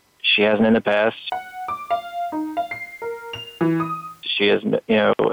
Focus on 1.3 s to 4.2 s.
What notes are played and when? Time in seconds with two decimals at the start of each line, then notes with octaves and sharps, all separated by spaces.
1.32 F#5
1.68 D6
1.91 F5
2.32 D#4
2.57 F5
2.71 C7
3.02 A#4
3.33 F7
3.61 E3
3.80 D#6